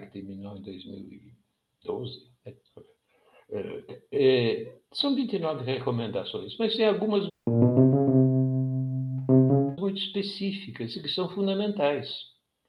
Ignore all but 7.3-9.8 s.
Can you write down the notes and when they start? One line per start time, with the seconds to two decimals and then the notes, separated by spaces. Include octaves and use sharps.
7.47 A#2
7.62 B2
7.77 C3
7.93 C#3
8.08 C3
9.29 C3
9.49 C#3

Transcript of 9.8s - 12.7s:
muito específicas e que são fundamentais.